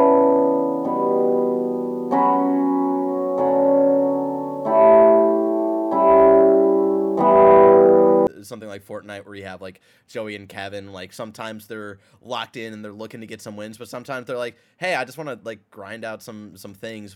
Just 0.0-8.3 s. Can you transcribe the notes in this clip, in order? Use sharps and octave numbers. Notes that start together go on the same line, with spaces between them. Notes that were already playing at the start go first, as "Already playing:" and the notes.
Already playing: C#3 E3 B3 D4
B2 G3 B3
F#3 C#4 F#4 B4
D3 F#3 C#4
A3 E4 G4 D5
G3 C#4 E4
E3 G3 B3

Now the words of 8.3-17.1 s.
something like fortnite where you have like joey and kevin. Like sometimes they're locked in and they're looking to get some wins but sometimes they're like hey i just want to like grind out some some things.